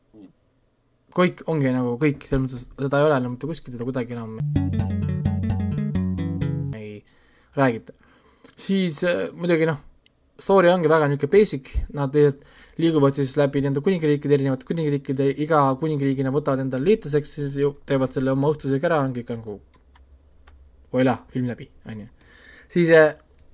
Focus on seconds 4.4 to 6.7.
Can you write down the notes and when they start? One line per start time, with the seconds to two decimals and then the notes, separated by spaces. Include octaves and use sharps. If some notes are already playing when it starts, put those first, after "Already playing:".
Already playing: D3
4.55 F#2 C#4
4.73 A3
4.79 F#2
4.90 G#3
5.02 D3
5.08 F#3
5.25 F#2 G#3
5.43 A3
5.49 F#2
5.60 G#3
5.71 D3
5.78 G#3
5.95 F#2 F#3
6.18 F#2 E3
6.41 C#3 E3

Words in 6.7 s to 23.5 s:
ei räägita. siis äh, muidugi noh, story ongi väga niisugune basic, nad liiguvad siis läbi nende kuningriikide, erinevate kuningriikide, iga kuningriigina võtavad endale liitlaseks, siis ju teevad selle oma õhtusöögi ära, on kõik nagu oila, film läbi, on ju. siis äh,